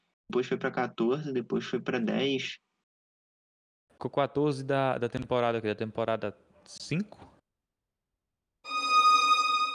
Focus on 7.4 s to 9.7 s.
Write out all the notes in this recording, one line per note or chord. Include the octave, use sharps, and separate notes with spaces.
D#6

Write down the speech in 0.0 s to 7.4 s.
Depois foi pra 14, depois foi pra 10. Ficou 14 da, da temporada, da temporada 5